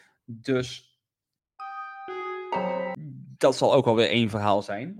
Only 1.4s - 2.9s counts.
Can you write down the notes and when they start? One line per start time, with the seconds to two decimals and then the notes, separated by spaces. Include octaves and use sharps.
1.60 G5 D#6
2.08 F#4 G#4
2.52 F#3 C4 C5 C#5 A#5 B5 C#7